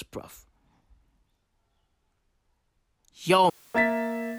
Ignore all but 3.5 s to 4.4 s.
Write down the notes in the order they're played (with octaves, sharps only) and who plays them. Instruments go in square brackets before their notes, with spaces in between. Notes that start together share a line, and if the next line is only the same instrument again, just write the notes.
[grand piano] A#3 E5 A6 B6